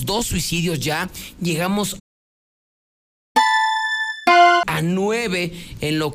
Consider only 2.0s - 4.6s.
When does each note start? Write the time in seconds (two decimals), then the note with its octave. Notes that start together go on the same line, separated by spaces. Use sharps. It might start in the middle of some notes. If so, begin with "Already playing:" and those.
3.36 A5 B5 A6
4.27 F4 F5 C6 F#6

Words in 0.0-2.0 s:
dos suicidios ya. Llegamos